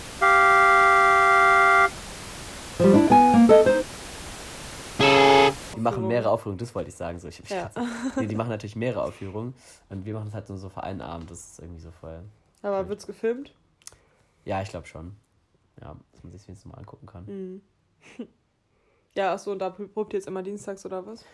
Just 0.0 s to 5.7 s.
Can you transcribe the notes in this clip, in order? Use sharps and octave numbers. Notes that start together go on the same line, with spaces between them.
G4 F5
F3 G3
D4 E4
B3 G#5
A#3
A4 D#5
D#4 C5
C#3 G#4 A4